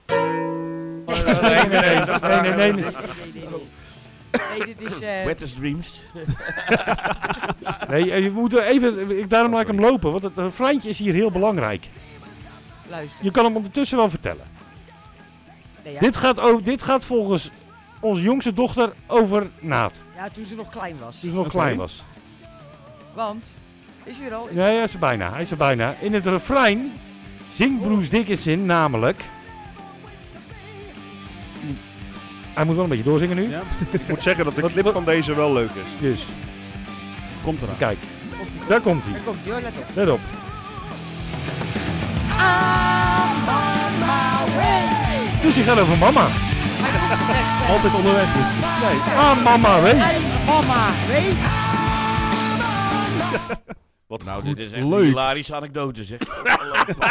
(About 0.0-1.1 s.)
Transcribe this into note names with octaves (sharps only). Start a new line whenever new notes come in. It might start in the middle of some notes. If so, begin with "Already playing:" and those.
E3 C#4 A#4